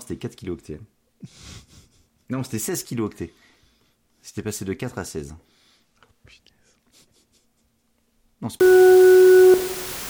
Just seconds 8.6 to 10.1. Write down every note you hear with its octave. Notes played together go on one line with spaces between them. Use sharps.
F#4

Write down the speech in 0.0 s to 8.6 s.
c'était 4 kilooctets. Non, c'était 16 kilooctets. C'était passé de 4 à 16. Non, c'est